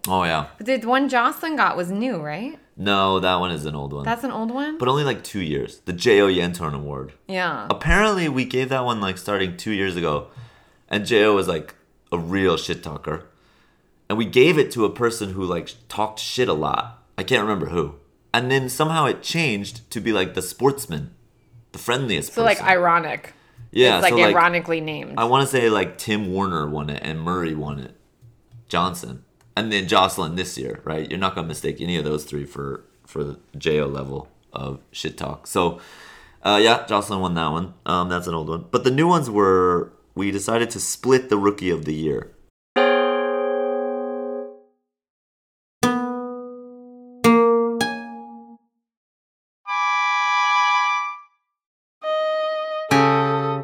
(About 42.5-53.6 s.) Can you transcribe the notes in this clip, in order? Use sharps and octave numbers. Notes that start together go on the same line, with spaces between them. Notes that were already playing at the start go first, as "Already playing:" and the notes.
B3 G#4 C5 C#5 G5 C6
B3
A#3
G#5
G#5 B5 D6
D#5
C#3 G4 A4 G#5 D#6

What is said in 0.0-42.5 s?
Oh yeah. But the one Jocelyn got was new, right? No, that one is an old one. That's an old one. but only like two years. The J.O. Yentorn Award. yeah. Apparently, we gave that one like starting two years ago, and Jo was like a real shit talker, and we gave it to a person who like talked shit a lot. I can't remember who, and then somehow it changed to be like the sportsman, the friendliest. So like ironic. yeah, it's like so like ironically named. I want to say like Tim Warner won it and Murray won it, Johnson, and then Jocelyn this year, right? You're not gonna mistake any of those three for for the Jo level of shit talk. So, uh, yeah, Jocelyn won that one. Um, that's an old one, but the new ones were we decided to split the rookie of the year